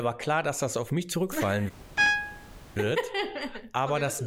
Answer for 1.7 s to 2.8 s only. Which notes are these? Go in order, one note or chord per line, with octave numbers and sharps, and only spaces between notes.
G#5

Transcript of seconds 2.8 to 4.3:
wird, aber das